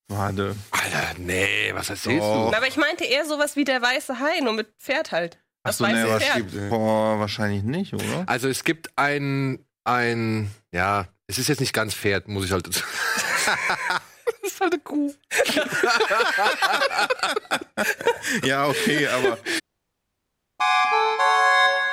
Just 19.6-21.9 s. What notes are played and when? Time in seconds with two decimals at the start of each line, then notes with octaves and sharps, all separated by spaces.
20.60 F#5 G#5 C6 D6
20.92 A4
21.19 C#5 F#5 C6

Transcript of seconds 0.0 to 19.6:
Warte. Alter, nee, was erzählst Doch. Aber ich meinte eher sowas wie der weiße Hai, nur mit Pferd halt. Das Achso, nee, weiße was Pferd. gibt, boah, wahrscheinlich nicht, oder? du? Also es gibt ein, ein, ja, es ist jetzt nicht ganz Pferd, muss ich halt dazu. halt eine Kuh. Ja, okay, aber.